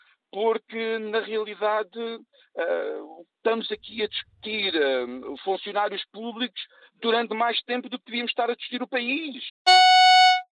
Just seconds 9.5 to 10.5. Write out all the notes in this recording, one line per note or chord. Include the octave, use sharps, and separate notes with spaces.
F#5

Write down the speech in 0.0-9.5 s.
porque na realidade uh, estamos aqui a discutir uh, funcionários públicos durante mais tempo do que devíamos estar a discutir o país.